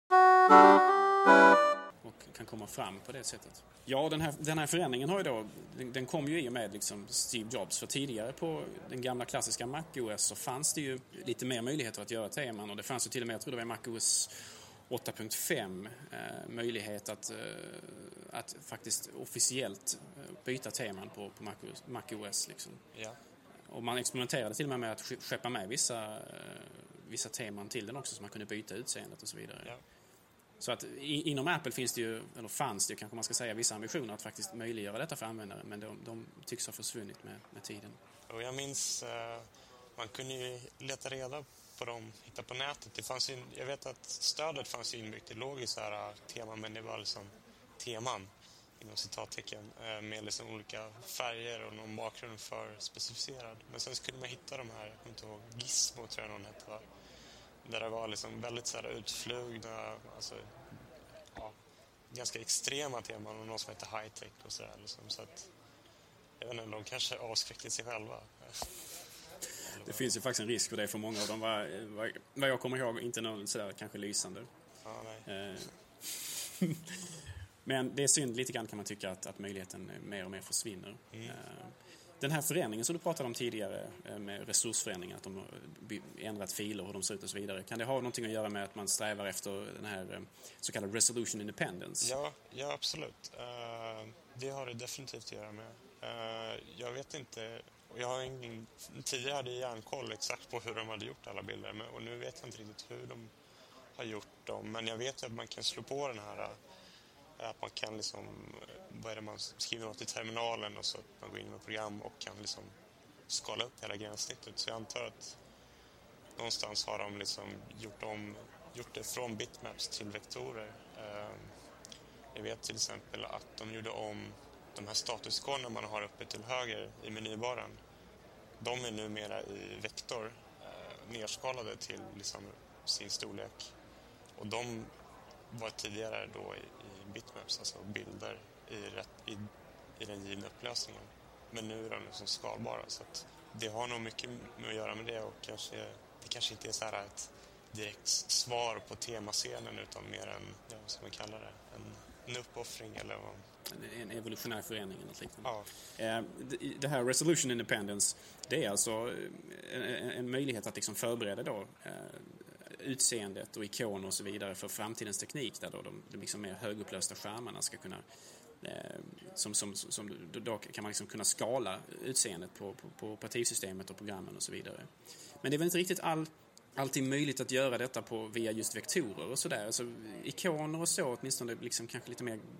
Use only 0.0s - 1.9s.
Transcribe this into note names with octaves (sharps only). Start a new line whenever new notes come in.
F#4
G3 D4 F#4 A4
G4
F#4
G4
G3 C#4 E4 B4
D5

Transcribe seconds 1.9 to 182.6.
Och kan komma fram på det sättet. Ja, den här, den här förändringen har ju då, den, den kom ju i och med liksom Steve Jobs. För tidigare på den gamla klassiska Mac OS så fanns det ju lite mer möjligheter att göra teman och det fanns ju till och med, jag tror det var i Mac OS 8.5 eh, möjlighet att, eh, att faktiskt officiellt eh, byta teman på, på Mac, OS. Liksom. Ja. Och man experimenterade till och med med att ske- skeppa med vissa, vissa teman till den också så man kunde byta utseendet och så vidare. Ja. Så att inom Apple finns det ju, eller fanns det ju kanske man ska säga, vissa ambitioner att faktiskt möjliggöra detta för användare men de, de tycks ha försvunnit med, med tiden. Och jag minns, man kunde ju leta reda på dem, hitta på nätet. Det fanns ju, jag vet att stödet fanns inbyggt. Det låg ju så här äh, teman, men det var liksom teman inom citattecken äh, med liksom olika färger och någon bakgrund för specificerad. Men sen skulle man hitta de här, jag kommer inte ihåg, Gizmo tror jag någon hette va? Där det var liksom väldigt så här utflugna, alltså, ja, ganska extrema teman och någon som hette High Tech och sådär. Liksom. Så att, jag vet inte, de kanske avskräckte sig själva. Det finns ju faktiskt en risk för det för många av dem. Vad, vad, jag kommer ihåg, inte någon sådär kanske lysande. Nej. Eh, Men det är synd lite grann kan man tycka att, att möjligheten mer och mer försvinner. Mm. Eh, Den här förändringen som du pratade om tidigare eh, med resursförändringar, att de har ändrat filer, hur de ser ut och så vidare. Kan det ha någonting att göra med att man strävar efter den här eh, så kallade resolution independence? Ja, ja absolut. Det har det definitivt att göra med. Jag vet inte, och jag har ingen, tidigare hade jag järnkoll exakt på hur de hade gjort alla bilder men, och nu vet jag inte riktigt hur de har gjort dem. Men jag vet ju att man kan slå på den här äh, att man kan liksom, vad är det man skriver något i terminalen och så att man går in med program och kan liksom skala upp hela gränssnittet. Så jag antar att någonstans har de liksom gjort, om, gjort det från bitmaps till vektorer. Äh, jag vet till exempel att de gjorde om de här statuskoderna man har uppe till höger i menybaren. De är numera i vektor, eh, nerskalade till liksom sin storlek. Och de var tidigare då i, i bitmaps, alltså bilder i, rätt, i, i den givna upplösningen. Men nu är de liksom skalbara så att det har nog mycket med att göra med det och kanske, det kanske inte är så här ett direkt svar på temascenen utan mer en, ja, vad ska man kalla det, en, en uppoffring eller vad. En- evolutionär förändring eller liknande. Ja, Eh, det- här Resolution Independence, det är alltså eh, en, möjlighet att liksom förbereda då eh, utseendet och ikoner och så vidare för framtidens teknik där då de, de liksom mer högupplösta skärmarna ska kunna eh, som, som, som, då- kan man liksom kunna skala utseendet på, på, på operativsystemet och programmen och så vidare. Men det är väl inte riktigt all, alltid möjligt att göra detta på, via just vektorer och sådär. Alltså, ikoner och så, åtminstone liksom, kanske lite mer